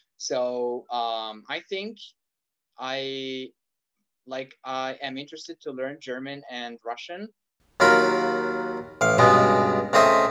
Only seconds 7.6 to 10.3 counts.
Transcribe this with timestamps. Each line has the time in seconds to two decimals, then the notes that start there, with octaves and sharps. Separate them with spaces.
7.80 D#2 F#3 F4 A#4 B5
9.01 A1 F5
9.18 C#2 G2 B2 G#3 B3
9.93 C#2 A3 C4 D#5 E5 C6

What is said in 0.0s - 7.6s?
So um, I think I like I am interested to learn German and Russian